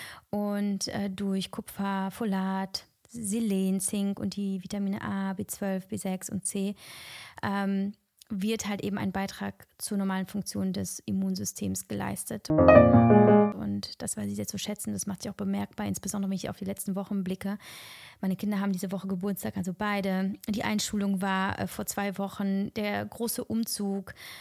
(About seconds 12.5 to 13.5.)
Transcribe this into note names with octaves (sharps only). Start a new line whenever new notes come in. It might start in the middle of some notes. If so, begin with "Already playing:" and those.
Already playing: D#3
F2
D#5
A#2 D5
A#2
G#3
G#3